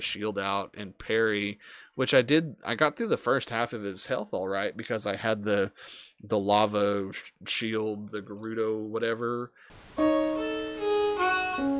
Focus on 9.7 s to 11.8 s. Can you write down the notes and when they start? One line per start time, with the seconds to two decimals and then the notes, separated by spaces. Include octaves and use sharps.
9.97 D#4 C#5
10.37 A4
10.78 G#4
11.18 F#4
11.58 C#4